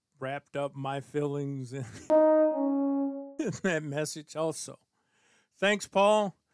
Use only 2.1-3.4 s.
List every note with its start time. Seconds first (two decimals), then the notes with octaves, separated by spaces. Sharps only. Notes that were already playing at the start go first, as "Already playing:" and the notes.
Already playing: D#4
2.54 C#4